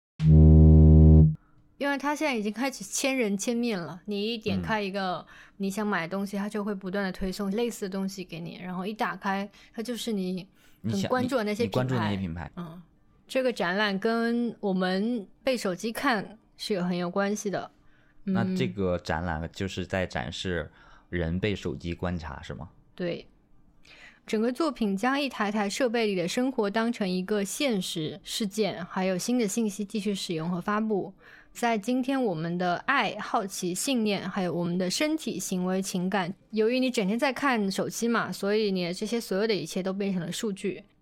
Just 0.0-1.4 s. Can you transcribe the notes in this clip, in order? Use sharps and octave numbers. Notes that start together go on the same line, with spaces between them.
D#2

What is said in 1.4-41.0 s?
因为它现在已经开始千人千面了。你一点开一个你想买的东西，它就会不断的推送类似的东西给你，然后一打开，它就是你很关注的那些你你关注的那些品品牌，嗯，这个展览跟我们被手机看是有很有关系的。那这个展览就是在展示人被手机观察，是吗？对，整个作品将一台台设备里的生活当成一个现实事件，还有新的信息继续使用和发布。在今天，我们的爱、好奇、信念，还有我们的身体、行为、情感，由于你整天在看手机嘛，所以你的这些所有的一切都变成了数据。